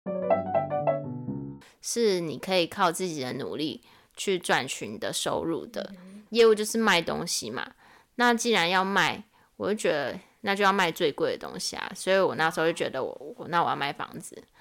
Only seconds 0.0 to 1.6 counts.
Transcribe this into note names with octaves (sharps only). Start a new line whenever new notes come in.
F#3 D5
C#5
B4 D5
G2 E5 G5
F#5
D3 E5 G5
D5 F#5
D3
C#5 E5
B2
C#2